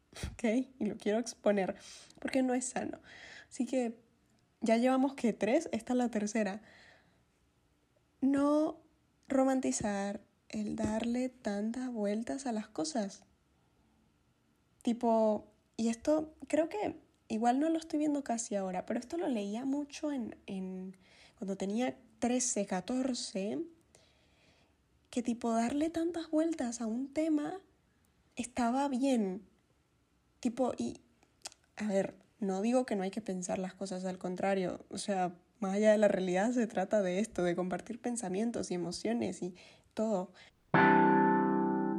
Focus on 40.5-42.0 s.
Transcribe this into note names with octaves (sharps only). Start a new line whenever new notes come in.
E3 G3 C4 D4